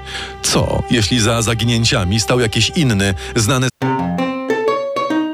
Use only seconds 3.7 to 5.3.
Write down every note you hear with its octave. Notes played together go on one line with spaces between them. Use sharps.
C3
F2
C4
A4
C#5
C#5
D#4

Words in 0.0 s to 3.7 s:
Co, jeśli za zaginięciami stał jakiś inny, znany